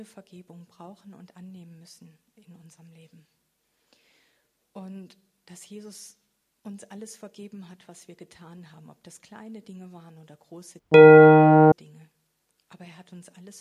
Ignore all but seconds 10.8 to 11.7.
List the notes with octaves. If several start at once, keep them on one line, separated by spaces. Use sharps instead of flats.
D#3 A#4